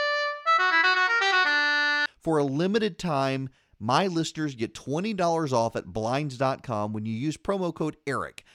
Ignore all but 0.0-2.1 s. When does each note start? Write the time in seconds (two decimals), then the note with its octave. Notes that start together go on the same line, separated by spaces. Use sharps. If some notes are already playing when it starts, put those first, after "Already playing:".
Already playing: D5
0.46 E5
0.59 F#4
0.71 E4
0.83 F#4
0.96 F#4
1.08 A#4
1.21 G4
1.33 F#4
1.45 D4